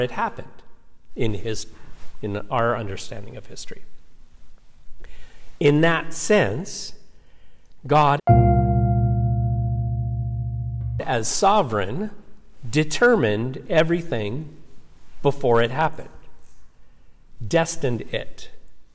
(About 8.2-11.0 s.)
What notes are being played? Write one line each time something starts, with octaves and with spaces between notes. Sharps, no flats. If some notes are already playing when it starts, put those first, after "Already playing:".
C2 A#2 F5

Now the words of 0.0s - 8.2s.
it happened in, his, in our understanding of history. In that sense, God,